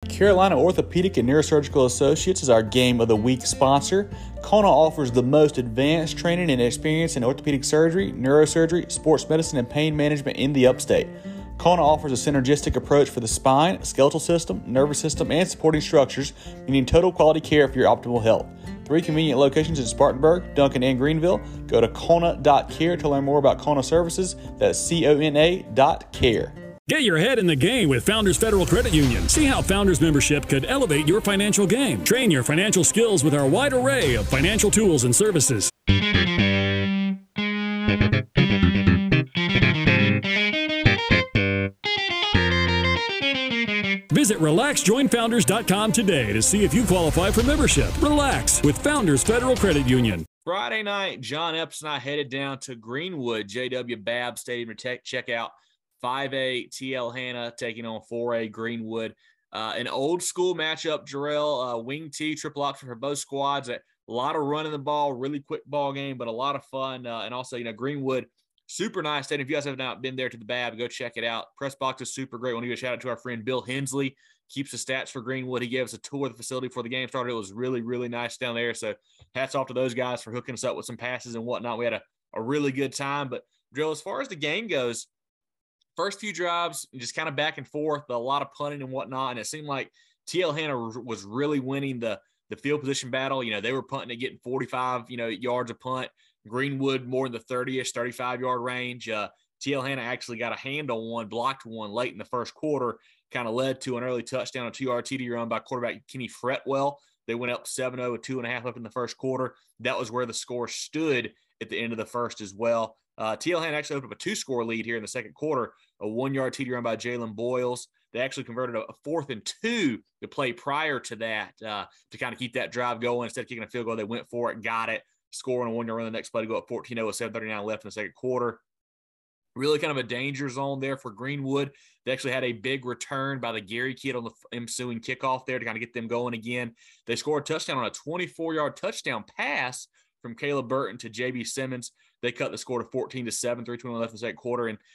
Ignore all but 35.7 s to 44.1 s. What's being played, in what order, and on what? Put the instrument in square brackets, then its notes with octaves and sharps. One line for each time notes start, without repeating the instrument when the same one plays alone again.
[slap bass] G2 [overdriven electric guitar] G3
[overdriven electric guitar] G#3
[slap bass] F2 [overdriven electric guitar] G3
[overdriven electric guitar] F3
[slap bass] G2 [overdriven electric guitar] G3
[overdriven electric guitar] G#3
[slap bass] G2
G2 A#2
G#2 C3
[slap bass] C#3 F3 [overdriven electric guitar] G3
[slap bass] G2
F2
G2
F2 G#2
C3 D#3
[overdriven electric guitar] F3
G3
[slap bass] A#2
[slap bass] G#2 C3 [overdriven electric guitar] F3
[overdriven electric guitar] D#3
[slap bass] G#2 C3 [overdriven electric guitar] F3
[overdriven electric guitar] G3
G3
G#3
D#4
D#4
[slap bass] G2 A#2 [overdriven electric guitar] G4
[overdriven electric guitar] A#4
[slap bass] F2 G#2 [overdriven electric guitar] C5
[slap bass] G2
[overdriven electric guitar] G#4
G4
F4
G#4
[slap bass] F2 [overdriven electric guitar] A#4
[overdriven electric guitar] C5
A#4
C5
A#4
G4
C#4
C4
A#3
G#3
G3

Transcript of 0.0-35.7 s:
Carolina Orthopedic and Neurosurgical Associates is our game of the week sponsor. CONA offers the most advanced training and experience in orthopedic surgery, neurosurgery, sports medicine, and pain management in the upstate. CONA offers a synergistic approach for the spine, skeletal system, nervous system, and supporting structures, meaning total quality care for your optimal health. Three convenient locations in Spartanburg, Duncan, and Greenville. Go to CONA.care to learn more about CONA services. That's C O N A dot care. Get your head in the game with Founders Federal Credit Union. See how Founders membership could elevate your financial game. Train your financial skills with our wide array of financial tools and services.